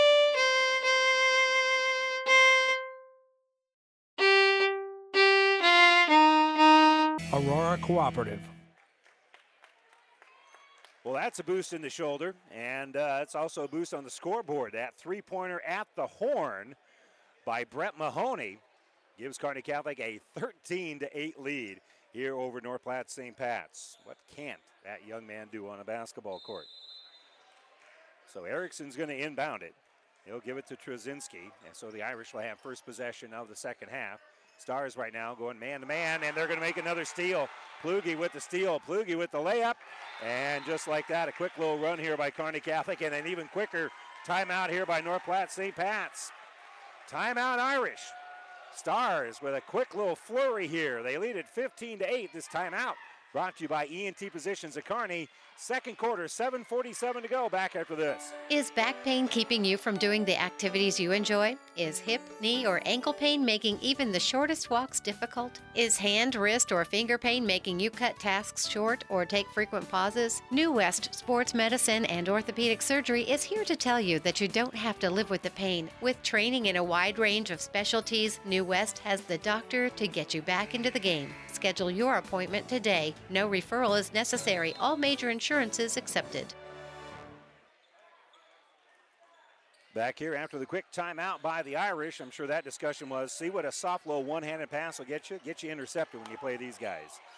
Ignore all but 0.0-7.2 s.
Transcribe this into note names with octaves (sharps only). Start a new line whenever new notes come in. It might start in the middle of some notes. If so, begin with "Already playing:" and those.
Already playing: D5
C5
C5
C5
G4
G4
F4
D#4
D#4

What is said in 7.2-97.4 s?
Aurora Cooperative. Well, that's a boost in the shoulder, and uh, it's also a boost on the scoreboard. That three pointer at the horn by Brett Mahoney gives Kearney Catholic a 13 to 8 lead here over North Platte St. Pat's. What can't that young man do on a basketball court? So Erickson's going to inbound it. He'll give it to Trzynski, and so the Irish will have first possession of the second half. Stars right now going man to man, and they're going to make another steal. Plugi with the steal, Plugi with the layup, and just like that, a quick little run here by Kearney Catholic, and an even quicker timeout here by North Platte St. Pat's. Timeout Irish. Stars with a quick little flurry here. They lead it 15 to 8 this timeout. Brought to you by ENT Physicians at Kearney. Second quarter, 7.47 to go. Back after this. Is back pain keeping you from doing the activities you enjoy? Is hip, knee, or ankle pain making even the shortest walks difficult? Is hand, wrist, or finger pain making you cut tasks short or take frequent pauses? New West Sports Medicine and Orthopedic Surgery is here to tell you that you don't have to live with the pain. With training in a wide range of specialties, New West has the doctor to get you back into the game. Schedule your appointment today. No referral is necessary. All major insurances accepted. Back here after the quick timeout by the Irish, I'm sure that discussion was see what a soft low one-handed pass will get you. Get you intercepted when you play these guys.